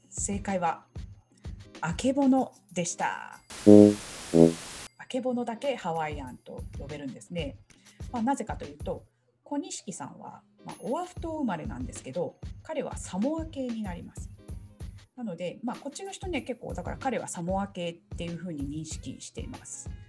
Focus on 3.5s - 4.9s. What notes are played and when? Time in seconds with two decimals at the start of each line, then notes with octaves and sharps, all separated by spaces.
3.66 G#2
4.34 E2